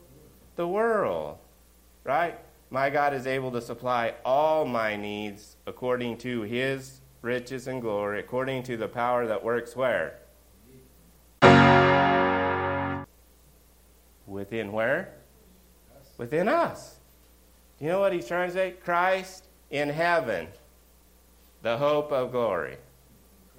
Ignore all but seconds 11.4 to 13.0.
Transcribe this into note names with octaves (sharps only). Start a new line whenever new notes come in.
C#2 F#2 C#3 A#3